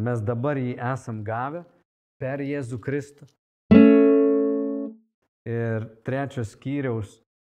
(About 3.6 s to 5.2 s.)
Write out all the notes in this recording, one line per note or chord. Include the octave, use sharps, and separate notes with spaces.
A3 C#4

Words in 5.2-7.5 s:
Ir trečios skyriaus